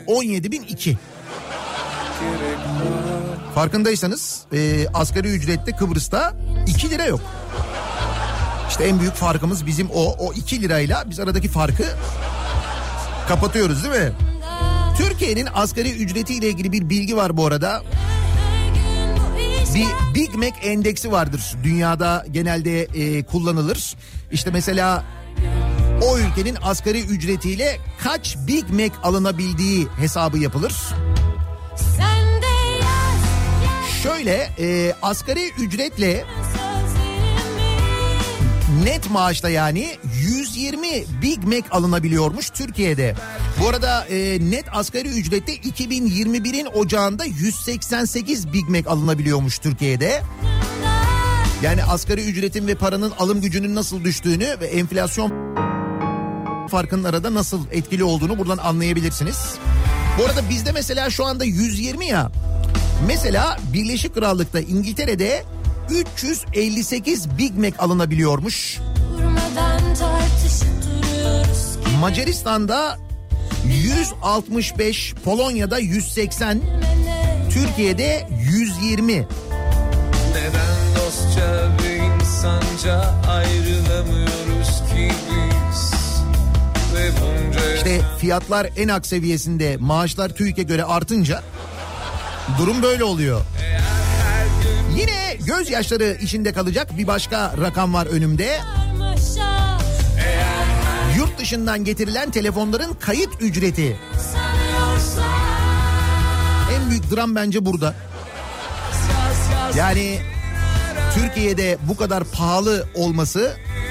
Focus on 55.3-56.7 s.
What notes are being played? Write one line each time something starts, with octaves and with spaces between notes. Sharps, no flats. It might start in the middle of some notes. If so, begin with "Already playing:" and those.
Already playing: C#2 C#3
G#1 F#2 D#3 A#5 D#6
A#1 G#2 D#3 G#5 C#6
D#3 G#5 C#6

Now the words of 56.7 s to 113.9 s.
farkının arada nasıl etkili olduğunu buradan anlayabilirsiniz. Bu arada bizde mesela şu anda 120 ya. Mesela Birleşik Krallık'ta İngiltere'de 358 Big Mac alınabiliyormuş. Macaristan'da 165, Polonya'da 180, Türkiye'de 120. Neden dostça ve insanca ayrılamıyoruz ki biz? İşte fiyatlar en ak seviyesinde maaşlar TÜİK'e göre artınca durum böyle oluyor. Yine gözyaşları içinde kalacak bir başka rakam var önümde. Yurt dışından getirilen telefonların kayıt ücreti. En büyük dram bence burada. Yani Türkiye'de bu kadar pahalı olması